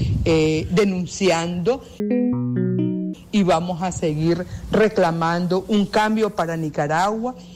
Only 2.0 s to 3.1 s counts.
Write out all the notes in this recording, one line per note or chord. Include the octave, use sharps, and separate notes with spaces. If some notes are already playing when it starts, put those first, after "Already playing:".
Already playing: G#3
B3
B2
F#3
D#4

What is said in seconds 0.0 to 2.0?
eh, denunciando